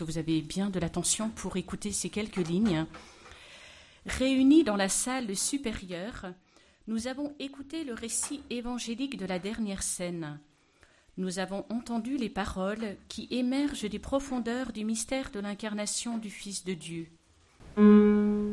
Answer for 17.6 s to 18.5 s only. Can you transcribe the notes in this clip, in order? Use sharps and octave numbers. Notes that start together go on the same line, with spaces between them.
G#3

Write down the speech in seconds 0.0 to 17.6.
vous avez bien de l'attention pour écouter ces quelques lignes. Réunis dans la salle supérieure, nous avons écouté le récit évangélique de la dernière scène nous avons entendu les paroles qui émergent des profondeurs du mystère de l'incarnation du Fils de Dieu.